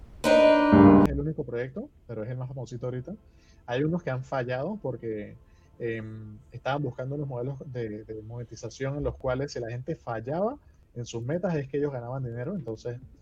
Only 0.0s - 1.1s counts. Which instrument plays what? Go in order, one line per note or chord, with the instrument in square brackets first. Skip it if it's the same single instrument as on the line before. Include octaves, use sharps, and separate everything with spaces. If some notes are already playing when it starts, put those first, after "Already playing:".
[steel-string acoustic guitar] D4 D#4 B4
[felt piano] C#2 G2 A#2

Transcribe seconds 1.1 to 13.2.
el único proyecto, pero es el más famosito ahorita. Hay unos que han fallado porque eh, estaban buscando unos modelos de, de monetización en los cuales si la gente fallaba en sus metas es que ellos ganaban dinero, entonces